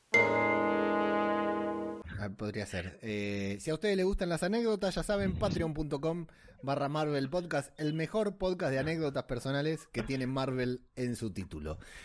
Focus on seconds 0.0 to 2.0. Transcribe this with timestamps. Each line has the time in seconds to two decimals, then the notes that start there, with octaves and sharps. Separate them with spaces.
0.14 E2 A2 G#3 D4 A#4 C7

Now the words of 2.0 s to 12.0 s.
ah, podría ser. Eh, si a ustedes les gustan las anécdotas, ya saben, patreon.com barra Marvel Podcast, el mejor podcast de anécdotas personales que tiene Marvel en su título.